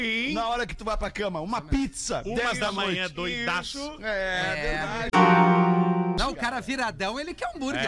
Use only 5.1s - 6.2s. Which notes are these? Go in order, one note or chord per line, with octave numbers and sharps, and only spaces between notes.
F3 F#3 F#4 G4 A#4